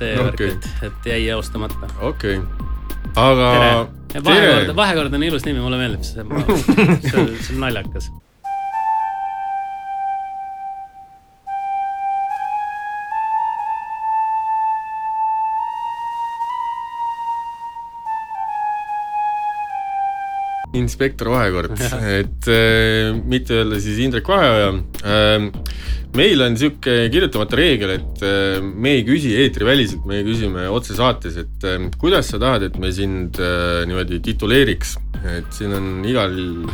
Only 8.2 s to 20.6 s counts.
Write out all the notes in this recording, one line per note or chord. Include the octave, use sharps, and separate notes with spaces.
G5
A5
G5
G5
G#5
G5
G#5
A5
A#5
G#5
A5
A#5
A#5
B5
A#5
A5
G5
G#5
G#5
G5